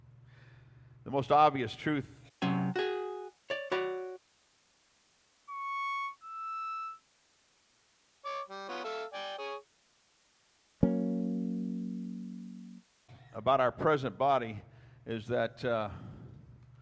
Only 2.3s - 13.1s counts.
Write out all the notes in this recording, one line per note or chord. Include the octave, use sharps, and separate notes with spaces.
C3 F#3 C#4 G#5
F#4 G#4
C#5 D5
F#4 C#5 D5 B5
C#6
E6
C#5 D6
G3
B3 F4 C#5
A4 E5 F5
D5 G5 G#5
G#4 C#5
F#3 A#3 C#4